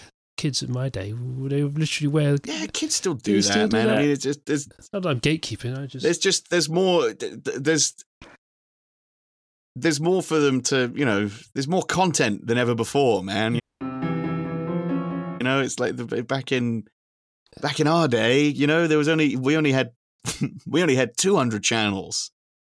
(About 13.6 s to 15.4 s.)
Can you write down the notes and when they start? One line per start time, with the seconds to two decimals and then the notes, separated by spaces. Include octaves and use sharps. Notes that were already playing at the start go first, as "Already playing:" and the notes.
13.81 C3
14.02 E3
14.24 E3
14.45 E3
14.67 F3
14.89 C#4
15.10 C#4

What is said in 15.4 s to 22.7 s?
mm. know it's like the, back in back in our day you know there was only we only had we only had 200 channels.